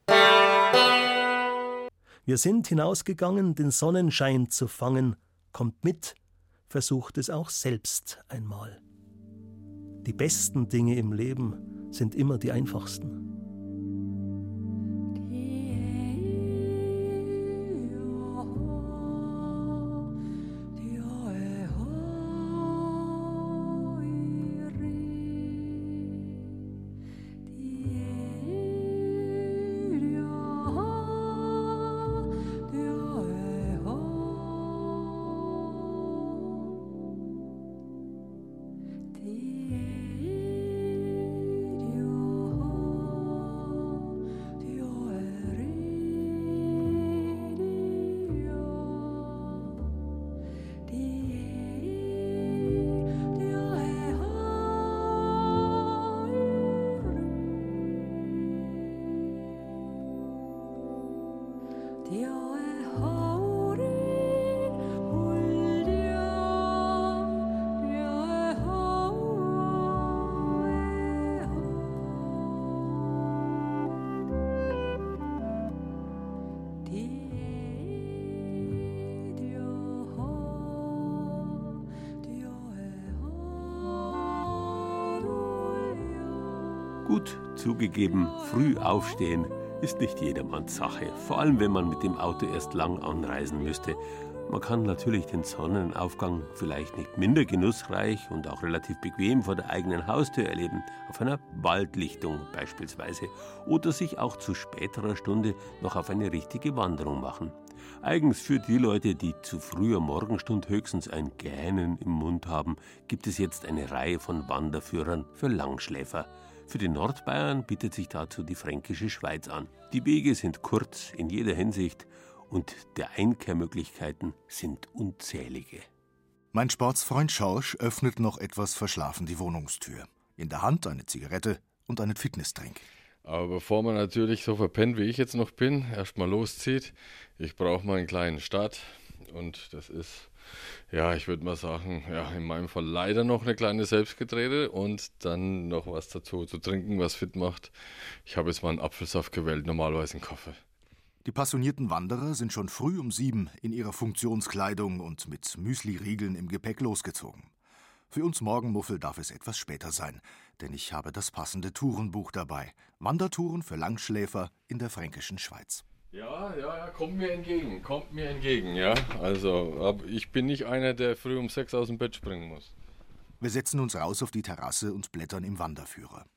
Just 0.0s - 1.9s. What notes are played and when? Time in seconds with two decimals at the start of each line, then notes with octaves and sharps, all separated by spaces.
0.08 G3 A3
0.73 B3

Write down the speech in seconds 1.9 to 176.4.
Wir sind hinausgegangen, den Sonnenschein zu fangen, kommt mit, versucht es auch selbst einmal. Die besten Dinge im Leben sind immer die einfachsten. Zugegeben, früh aufstehen ist nicht jedermanns Sache, vor allem wenn man mit dem Auto erst lang anreisen müsste. Man kann natürlich den Sonnenaufgang vielleicht nicht minder genussreich und auch relativ bequem vor der eigenen Haustür erleben, auf einer Waldlichtung beispielsweise, oder sich auch zu späterer Stunde noch auf eine richtige Wanderung machen. Eigens für die Leute, die zu früher Morgenstund höchstens ein Gähnen im Mund haben, gibt es jetzt eine Reihe von Wanderführern für Langschläfer. Für die Nordbayern bietet sich dazu die fränkische Schweiz an. Die Wege sind kurz in jeder Hinsicht und der Einkehrmöglichkeiten sind unzählige. Mein Sportsfreund Schorsch öffnet noch etwas verschlafen die Wohnungstür. In der Hand eine Zigarette und einen Fitnessdrink. Aber bevor man natürlich so verpennt, wie ich jetzt noch bin, erstmal loszieht, ich brauche mal einen kleinen Start. Und das ist, ja, ich würde mal sagen, ja, in meinem Fall leider noch eine kleine Selbstgedrehte und dann noch was dazu zu trinken, was fit macht. Ich habe jetzt mal einen Apfelsaft gewählt, normalerweise einen Kaffee. Die passionierten Wanderer sind schon früh um sieben in ihrer Funktionskleidung und mit Müsli-Riegeln im Gepäck losgezogen. Für uns Morgenmuffel darf es etwas später sein, denn ich habe das passende Tourenbuch dabei. Wandertouren für Langschläfer in der fränkischen Schweiz. Ja, ja, ja, kommt mir entgegen, kommt mir entgegen, ja. Also, ich bin nicht einer, der früh um sechs aus dem Bett springen muss. Wir setzen uns raus auf die Terrasse und blättern im Wanderführer.